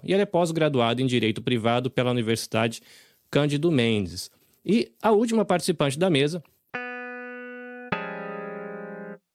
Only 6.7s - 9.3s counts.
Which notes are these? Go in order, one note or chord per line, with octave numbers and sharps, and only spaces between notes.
B3
F3 G3 G#3 C#4 G#4 A5